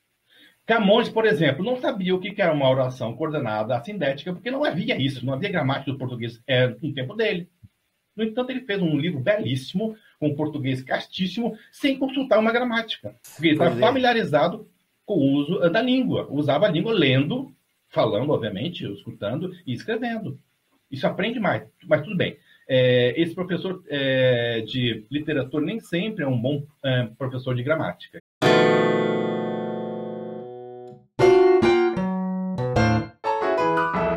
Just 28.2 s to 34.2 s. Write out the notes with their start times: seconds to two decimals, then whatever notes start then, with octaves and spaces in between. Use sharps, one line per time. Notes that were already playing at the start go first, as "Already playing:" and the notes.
28.42 B2 D#3 F3 A3
31.19 D4 F4 F#4 C5 F5
31.62 A#3 F4 F#5 G5
31.97 F#3
32.58 B2
32.76 D#2 A2 D4 C5 F5
33.24 A4 C#5 A5 A#5
33.41 C#4 E4 F#4 G#4
33.57 E3 G#4 B4
33.77 B5 D6 D#6 F6 F#6
33.94 E1 C2 F2 E4 A4 E5